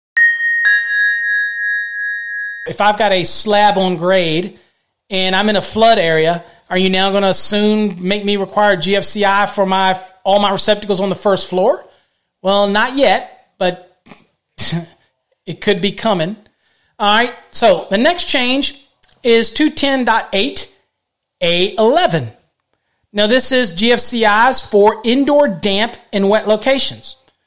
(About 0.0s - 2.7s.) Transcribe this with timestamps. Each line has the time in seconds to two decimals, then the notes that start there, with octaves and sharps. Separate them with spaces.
0.17 A#6
0.65 G#6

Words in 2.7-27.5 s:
If I've got a slab on grade and I'm in a flood area, are you now going to soon make me require GFCI for my all my receptacles on the first floor? Well, not yet, but it could be coming. All right, so the next change is 210.8 A11. Now, this is GFCIs for indoor damp and wet locations.